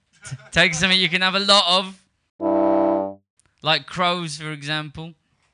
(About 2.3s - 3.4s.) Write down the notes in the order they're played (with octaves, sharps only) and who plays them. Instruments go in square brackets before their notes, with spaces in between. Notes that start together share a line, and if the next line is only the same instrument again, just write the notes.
[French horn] G2 [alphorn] E4